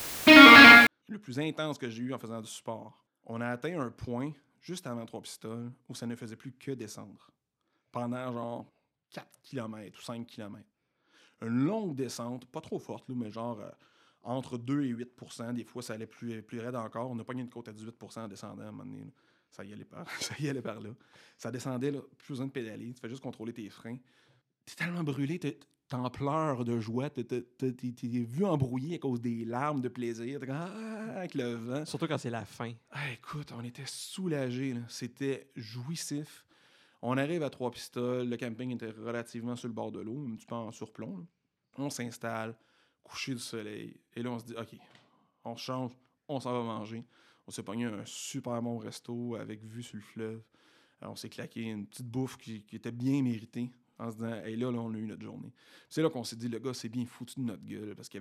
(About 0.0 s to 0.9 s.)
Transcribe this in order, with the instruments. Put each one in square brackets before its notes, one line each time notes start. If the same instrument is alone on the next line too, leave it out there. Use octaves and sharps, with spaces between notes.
[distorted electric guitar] D#4
C#4
A#3
C#4
A#3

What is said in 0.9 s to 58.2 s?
le plus intense que j'ai eu en faisant du sport, on a atteint un point juste avant trois pistoles où ça ne faisait plus que descendre. Pendant genre 4 km ou 5 km. Une longue descente, pas trop forte, mais genre euh, entre 2 et 8% Des fois, ça allait plus, plus raide encore. On a pogné une côte à 18% en descendant à un moment donné. Ça y allait par, ça y allait par là. Ça descendait, plus besoin de pédaler. Tu fais juste contrôler tes freins. T'es tellement brûlé, t'en pleures de joie. T'es- vu embrouillé à cause des larmes de plaisir. T'es comme, Ah, avec le vent. Surtout quand c'est la fin. Ah, écoute, on était soulagés. C'était jouissif. On arrive à Trois Pistoles. Le camping était relativement sur le bord de l'eau, un petit peu en surplomb. là. On s'installe, coucher du soleil. Et là, on se dit, OK, on se change, on s'en va manger. On s'est pogné un super bon resto avec vue sur le fleuve. Alors, on s'est claqué une petite bouffe qui, qui était bien méritée en se disant, hey, là, là, on a eu notre journée. C'est là qu'on s'est dit, le gars, c'est bien foutu de notre gueule parce qu'il